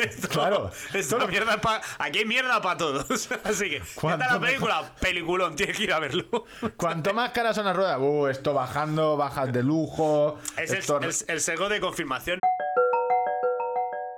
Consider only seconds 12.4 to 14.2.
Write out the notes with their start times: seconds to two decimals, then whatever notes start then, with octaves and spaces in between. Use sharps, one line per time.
12.43 F#5
12.60 D5
12.77 B4
12.93 A#5
13.10 F#5
13.27 D5
13.43 B4
13.60 A#5
13.76 F#5
13.93 D5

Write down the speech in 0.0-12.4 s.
claro. Esta mierda pa, aquí hay mierda para todos. Así que, ¿qué la película? Peliculón, tienes que ir a verlo. Cuanto más caras son las ruedas, uh, esto bajando, bajas de lujo. Es el, el, sego de confirmación.